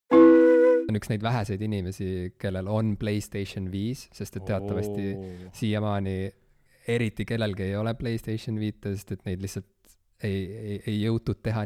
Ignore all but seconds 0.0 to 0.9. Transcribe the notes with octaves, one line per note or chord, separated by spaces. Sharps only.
C4 E4 B4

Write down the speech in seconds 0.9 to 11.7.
on üks neid väheseid inimesi, kellel on Playstation viis, sest et teatavasti oh. siiamaani eriti kellelgi ei ole Playstation viite, sest et neid lihtsalt ei, ei, ei jõutud teha